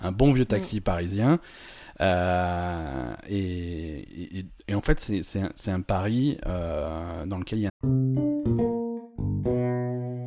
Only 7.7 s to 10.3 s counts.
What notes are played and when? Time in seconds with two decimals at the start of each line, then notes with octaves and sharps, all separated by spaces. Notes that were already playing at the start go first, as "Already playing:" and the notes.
7.83 C3
8.17 D4
8.45 A#2
8.59 A#3
9.18 G1
9.45 B2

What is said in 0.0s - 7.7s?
un bon vieux taxi parisien. Euh, et, et, et en fait, c'est- un, pari euh, dans lequel il y a